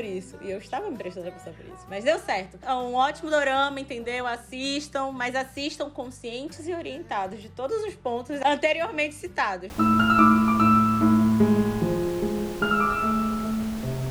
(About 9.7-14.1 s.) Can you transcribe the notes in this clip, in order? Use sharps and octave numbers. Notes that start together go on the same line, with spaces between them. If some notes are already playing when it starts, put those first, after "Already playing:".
A2 E6
F6
E6
A2 D6
D6
A2 E6
A2
G#3
F3
G#3
G#3 F6
E6
D6
E6
A3
A3
C3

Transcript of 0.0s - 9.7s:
isso. E eu estava me prestando a passar por isso. Mas deu certo. É um ótimo dorama, entendeu? Assistam, mas assistam conscientes e orientados de todos os pontos anteriormente citados.